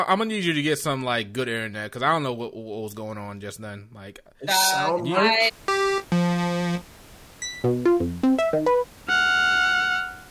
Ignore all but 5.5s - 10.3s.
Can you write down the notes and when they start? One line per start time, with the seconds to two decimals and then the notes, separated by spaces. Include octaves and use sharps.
5.68 G4
6.12 F3
7.42 B6
7.64 B2
7.85 F4
8.00 F2
8.23 C4
8.39 E5
8.53 D#3
8.66 B4
9.09 F#5 F6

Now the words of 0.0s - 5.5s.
I'm gonna need you to get some like good internet because I don't know what, what was going on just then. Like, Sound Uh, like I,